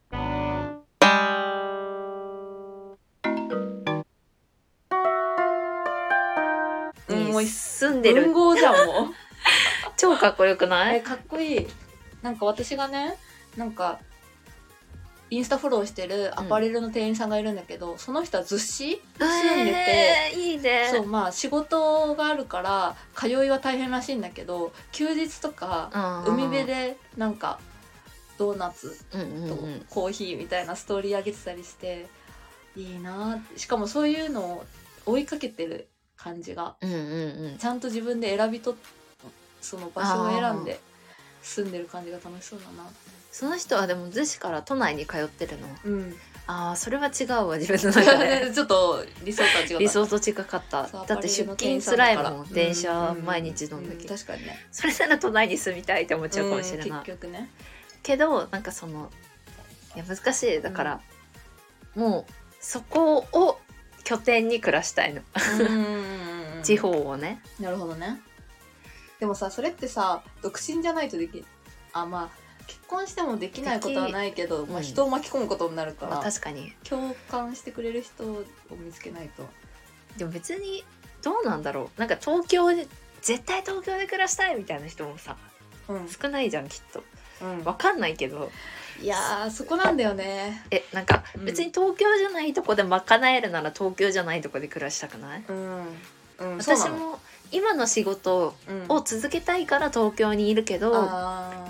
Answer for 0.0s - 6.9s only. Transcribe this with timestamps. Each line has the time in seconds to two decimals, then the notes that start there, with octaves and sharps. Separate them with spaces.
0.13 G#1 F#3 B3 D4
1.02 G3 G#3
3.24 A3 C4 E4 F#4 D#5 A#5
3.37 A#5
3.50 G3 A#4 B4
3.87 D#3 D#4 F#4 D5 G5 D6
4.91 F#4
5.04 E5
5.38 F4
5.86 D5
6.10 G5
6.36 D#4